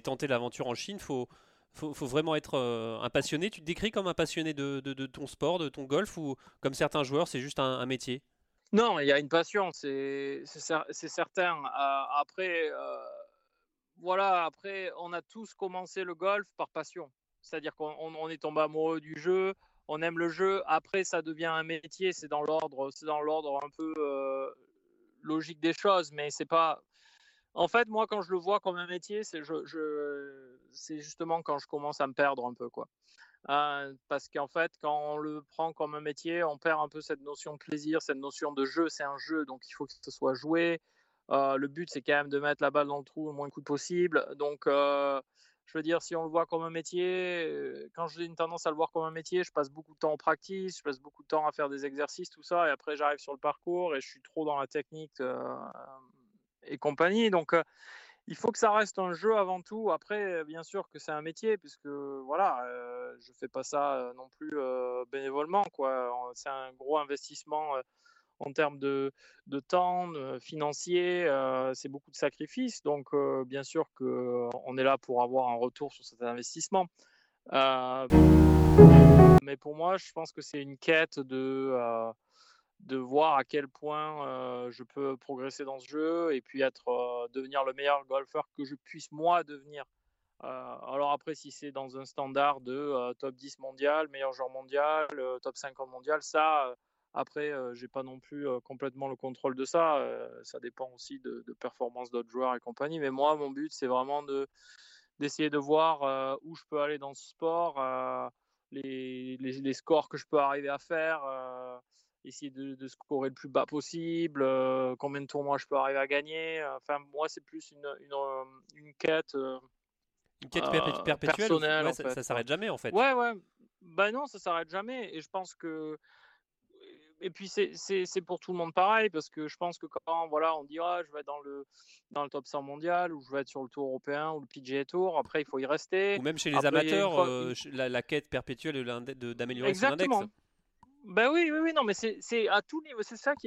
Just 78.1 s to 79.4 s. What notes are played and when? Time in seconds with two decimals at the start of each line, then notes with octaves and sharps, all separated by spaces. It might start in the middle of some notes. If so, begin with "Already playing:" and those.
Already playing: D#2 D#3 F#3
78.78 E2 C#3 E3 G#4
79.19 F#4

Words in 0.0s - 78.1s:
tenter l'aventure en Chine, faut faut, faut vraiment être un passionné. Tu te décris comme un passionné de, de, ton sport, de ton golf, ou comme certains joueurs, c'est juste un, métier? Non, il y a une passion, c'est certain. après, voilà, après, on a tous commencé le golf par passion. C'est-à-dire qu'on est tombé amoureux du jeu, on aime le jeu. Après, ça devient un métier. C'est dans l'ordre, c'est dans l'ordre un peu euh, logique des choses, mais c'est pas. En fait, moi, quand je le vois comme un métier, c'est justement quand je commence à me perdre un peu, quoi. Euh, parce qu'en fait, quand on le prend comme un métier, on perd un peu cette notion de plaisir, cette notion de jeu. C'est un jeu, donc il faut que ce soit joué. Euh, le but, c'est quand même de mettre la balle dans le trou le moins de possible. Donc, je veux dire, si on le voit comme un métier, euh, quand j'ai une tendance à le voir comme un métier, je passe beaucoup de temps en practice, je passe beaucoup de temps à faire des exercices, tout ça, et après j'arrive sur le parcours et je suis trop dans la technique euh, et compagnie. Donc, euh, il faut que ça reste un jeu avant tout. Après, bien sûr que c'est un métier, puisque voilà, je fais pas ça non plus bénévolement, quoi. C'est un gros investissement en termes de, temps financier, euh, c'est beaucoup de sacrifices. Donc, euh, bien sûr qu'on est là pour avoir un retour sur cet investissement. Euh,